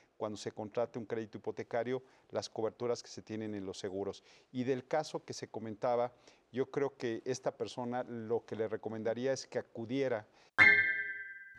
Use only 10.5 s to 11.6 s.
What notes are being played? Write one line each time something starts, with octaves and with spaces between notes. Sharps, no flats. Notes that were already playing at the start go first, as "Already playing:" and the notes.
G6 A6 B6 C7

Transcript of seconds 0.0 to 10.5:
cuando se contrate un crédito hipotecario las coberturas que se tienen en los seguros. Y del caso que se comentaba, yo creo que esta persona lo que le recomendaría es que acudiera